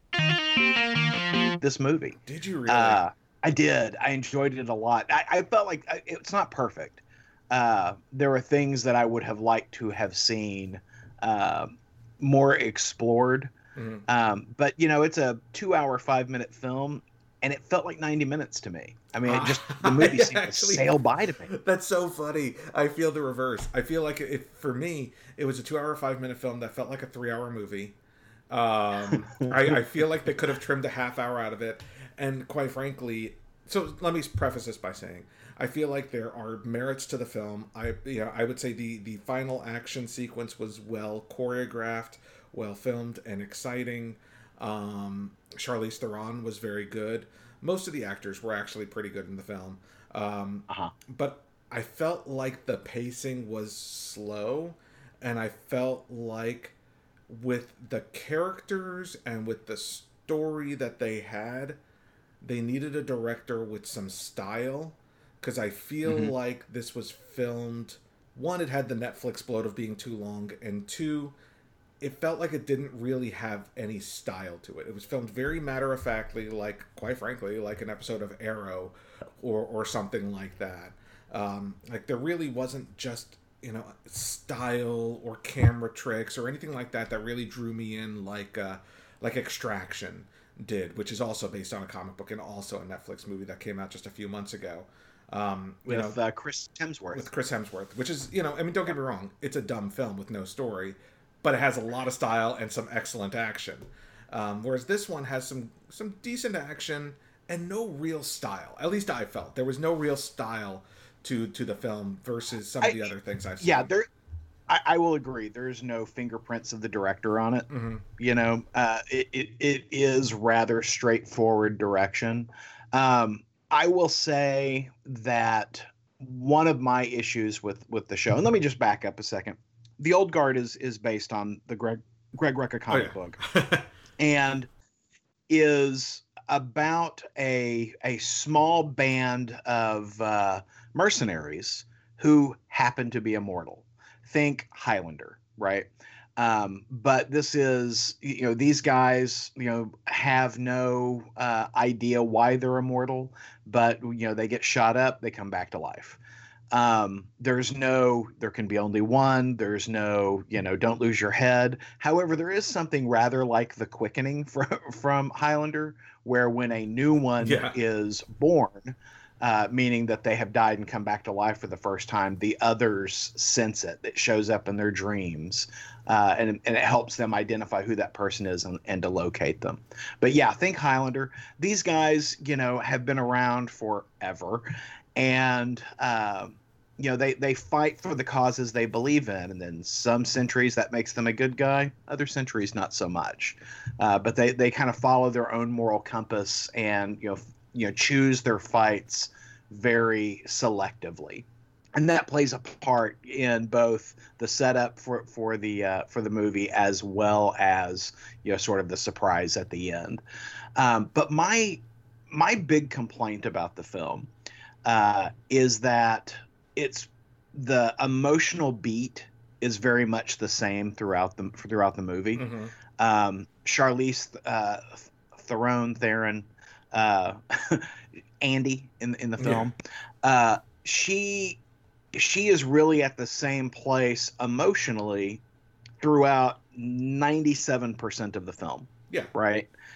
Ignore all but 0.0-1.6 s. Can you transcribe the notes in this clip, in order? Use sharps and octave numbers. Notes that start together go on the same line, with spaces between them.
F4
D#3 D#4
F4
D#4
A#3 C4 G4
A#3
D#3 A#3
F3
F3 A#3 G4